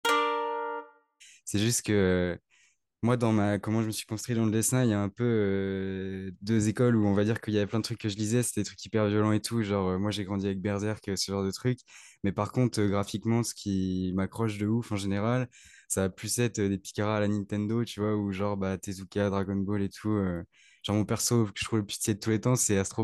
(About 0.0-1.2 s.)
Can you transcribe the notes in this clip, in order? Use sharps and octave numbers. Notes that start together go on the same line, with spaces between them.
D4 A#4